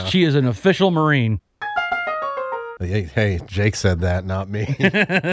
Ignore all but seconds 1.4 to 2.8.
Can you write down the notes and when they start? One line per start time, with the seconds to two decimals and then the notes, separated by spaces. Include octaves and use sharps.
1.62 G#5 G#6
1.76 F5 F6
1.92 F5 F6
2.07 D#5 D#6
2.22 C#5 C#6
2.37 C5 C6
2.52 A#4 A#5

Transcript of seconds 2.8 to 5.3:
Hey, hey, Jake said that, not me.